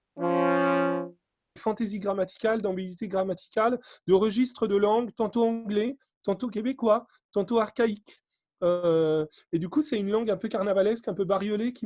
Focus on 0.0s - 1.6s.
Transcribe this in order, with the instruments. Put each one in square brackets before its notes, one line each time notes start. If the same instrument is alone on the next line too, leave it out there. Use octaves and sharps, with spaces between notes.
[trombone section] F3 C#4